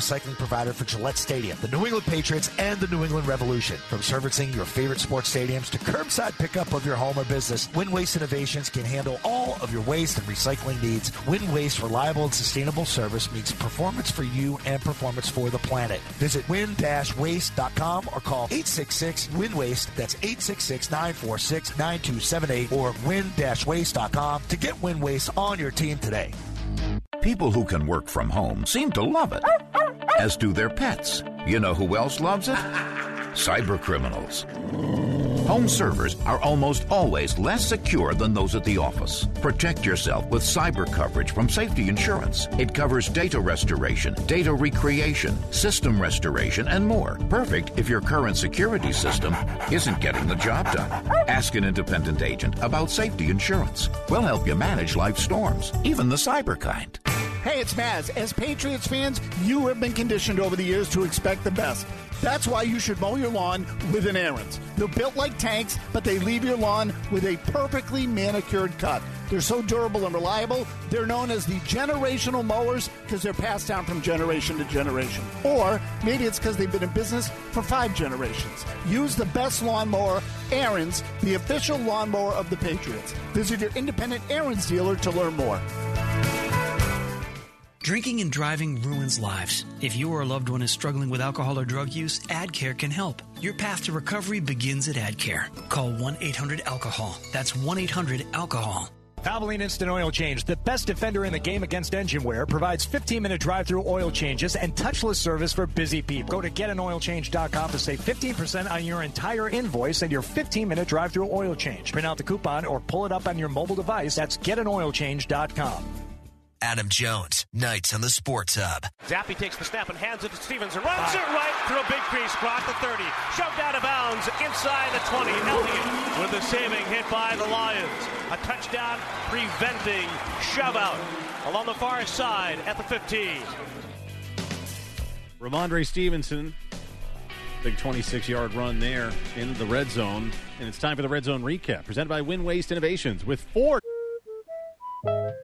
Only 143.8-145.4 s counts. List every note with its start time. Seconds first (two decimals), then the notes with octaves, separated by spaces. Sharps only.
143.84 A#4
144.27 A4
144.48 E5
144.81 B5
145.04 G#2 G#4 D#5 E5
145.23 C5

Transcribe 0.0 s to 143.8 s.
recycling provider for Gillette Stadium, the New England Patriots, and the New England Revolution. From servicing your favorite sports stadiums to curbside pickup of your home or business, Win Waste Innovations can handle all of your waste and recycling needs. Win Waste reliable and sustainable service meets performance for you and performance for the planet. Visit win-waste.com or call 866-WIN-WASTE. That's 866-946-9278 or win-waste.com to get Win Waste on your team today. People who can work from home seem to love it, as do their pets. You know who else loves it? Cyber criminals. Home servers are almost always less secure than those at the office. Protect yourself with cyber coverage from Safety Insurance. It covers data restoration, data recreation, system restoration, and more. Perfect if your current security system isn't getting the job done. Ask an independent agent about Safety Insurance. We'll help you manage life's storms, even the cyber kind. Hey, it's Maz. As Patriots fans, you have been conditioned over the years to expect the best. That's why you should mow your lawn with an Ariens. They're built like tanks, but they leave your lawn with a perfectly manicured cut. They're so durable and reliable, they're known as the generational mowers because they're passed down from generation to generation. Or maybe it's because they've been in business for five generations. Use the best lawnmower, Ariens, the official lawnmower of the Patriots. Visit your independent Ariens dealer to learn more. Drinking and driving ruins lives. If you or a loved one is struggling with alcohol or drug use, AdCare can help. Your path to recovery begins at AdCare. Call 1 800 Alcohol. That's 1 800 Alcohol. Valvoline Instant Oil Change, the best defender in the game against engine wear, provides 15 minute drive through oil changes and touchless service for busy people. Go to getanoilchange.com to save 15% on your entire invoice and your 15 minute drive through oil change. Print out the coupon or pull it up on your mobile device. That's getanoilchange.com. Adam Jones, Nights on the Sports Hub. Zappe takes the snap and hands it to Stevens and runs it right through a big crease across the 30. Shoved out of bounds inside the 20. Elliott with a saving hit by the Lions. A touchdown preventing shove out along the far side at the 15. Rhamondre Stevenson, big 26 yard run there in the red zone. And it's time for the red zone recap, presented by Win Waste Innovations, with four